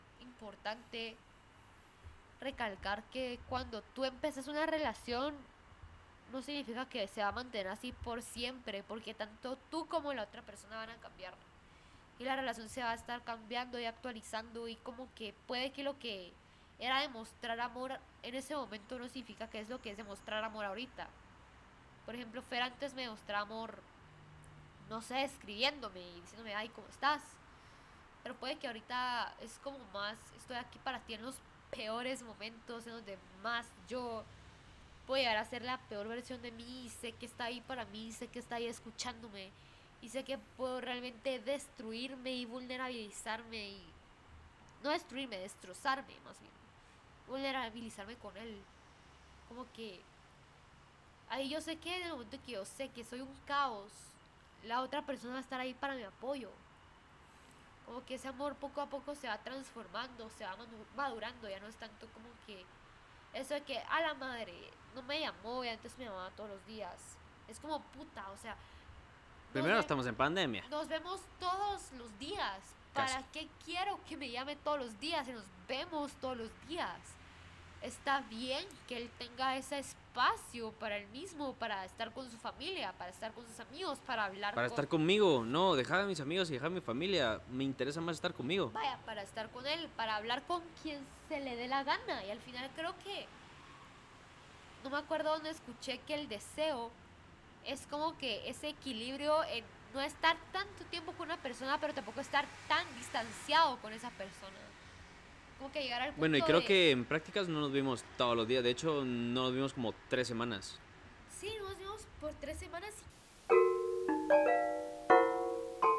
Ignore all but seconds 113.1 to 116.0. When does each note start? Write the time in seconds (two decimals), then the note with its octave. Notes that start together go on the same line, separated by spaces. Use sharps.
113.50 F#4 A4 A#4 G5
114.09 D#4
114.30 D5 G#5 A5
114.46 B4 F5
115.10 E4 F4 A#4 C5 F#5 C#6
115.82 A4 G5 A5 C6